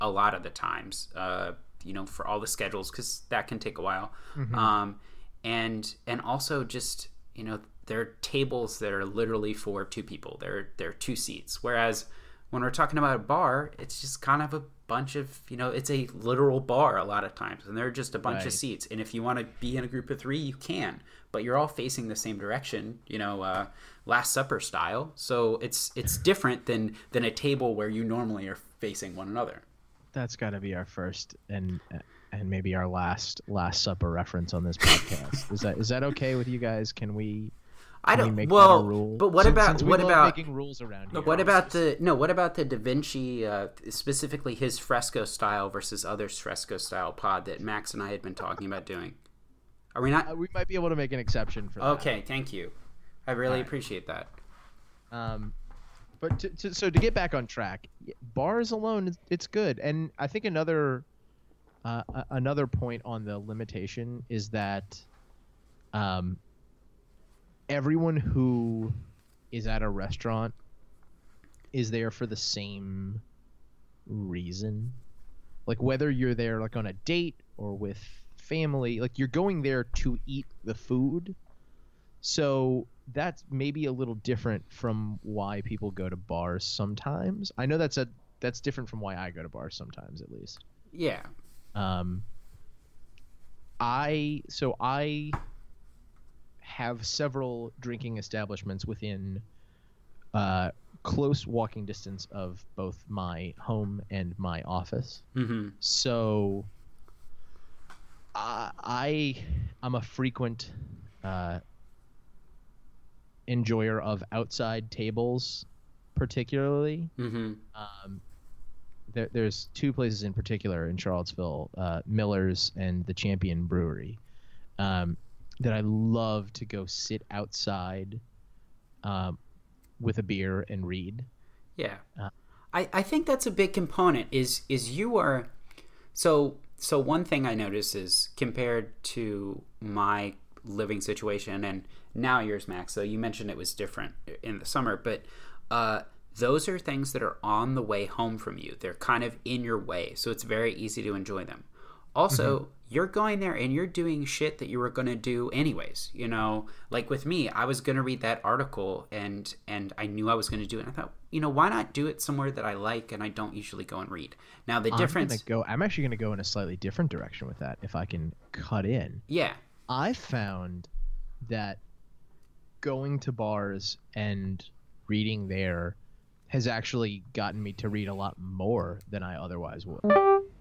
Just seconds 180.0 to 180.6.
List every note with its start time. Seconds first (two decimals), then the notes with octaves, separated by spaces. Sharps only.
180.04 G#3
180.10 D5
180.16 G4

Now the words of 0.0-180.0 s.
A lot of the times, uh, you know, for all the schedules, because that can take a while. Um, and and also just you know there are tables that are literally for two people. There there are two seats. Whereas when we're talking about a bar, it's just kind of a bunch of you know it's a literal bar a lot of times, and there are just a bunch of seats. And if you want to be in a group of three, you can, but you're all facing the same direction. You know, uh, Last Supper style. So it's it's different than than a table where you normally are facing one another. That's got to be our first and and maybe our last last supper reference on this podcast. is that is that okay with you guys? Can we? I we don't. make well, rule? but what Since- about since we what about making rules around here? What about the no? What about the Da Vinci, uh, specifically his fresco style versus others' fresco style pod that Max and I had been talking about doing? Are we Uh, not? we might be able to make an exception for that. Okay, thank you. I really Alright. appreciate that. Um, but to, to, so to get back on track, bars alone, it's- it's good. And I think another uh, another point on the limitation is that um, everyone who is at a restaurant is there for the same reason. Like whether you're there like on a date or with family, like you're going there to eat the food. So that's maybe a little different from why people go to bars sometimes. I know that's a that's different from why I go to bars sometimes at least. Yeah. Um I so I have several drinking establishments within uh close walking distance of both my home and my office. Mm-hmm. So I I I'm a frequent uh, enjoyer of outside tables, particularly. Mm-hmm. Um, there, there's two places in particular in Charlottesville: uh, Miller's and the Champion Brewery. Um, that I love to go sit outside um, with a beer and read. Yeah. I, I think that's a big component is is you are so so one thing I notice is compared to my living situation and now yours Max so you mentioned it was different in the summer but uh, those are things that are on the way home from you. They're kind of in your way so it's very easy to enjoy them also mm-hmm. you're going there and you're doing shit that you were going to do anyways you know like with me i was going to read that article and and i knew i was going to do it and i thought you know why not do it somewhere that i like and i don't usually go and read now the I'm difference gonna go. I'm actually going to go in a slightly different direction with that. If I can cut in, yeah I found that going to bars and reading there has actually gotten me to read a lot more than I otherwise would.